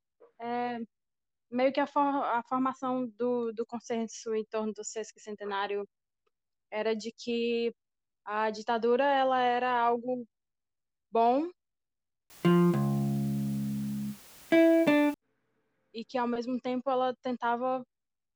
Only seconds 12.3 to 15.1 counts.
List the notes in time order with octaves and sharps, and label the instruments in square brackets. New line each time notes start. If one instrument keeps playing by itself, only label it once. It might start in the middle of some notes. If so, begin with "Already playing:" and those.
[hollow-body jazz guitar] F3
C#2
E4
D4